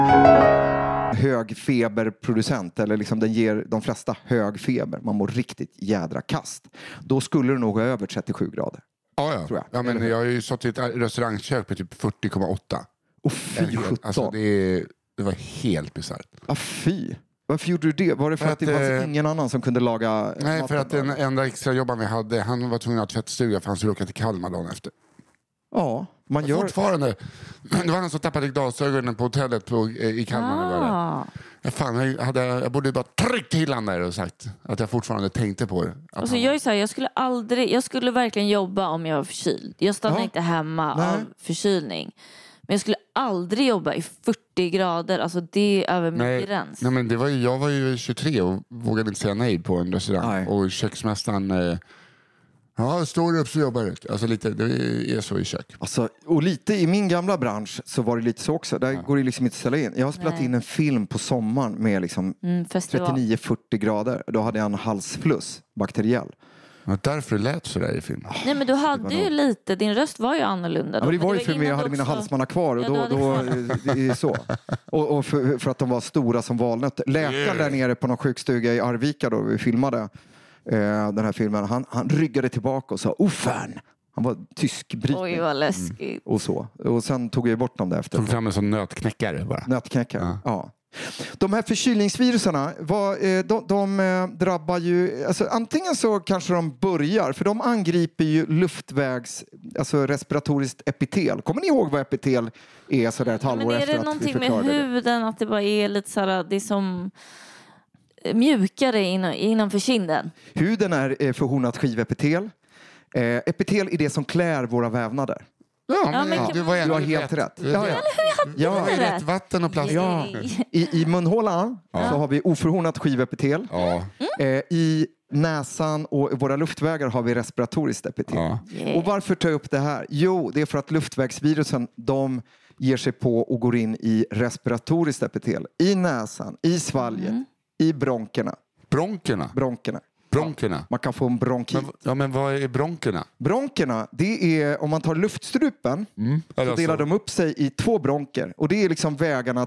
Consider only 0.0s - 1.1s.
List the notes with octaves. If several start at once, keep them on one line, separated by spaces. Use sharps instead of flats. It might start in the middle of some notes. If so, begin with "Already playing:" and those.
Already playing: C#3 G#5
C#2 F#5
E5
C#4
D#5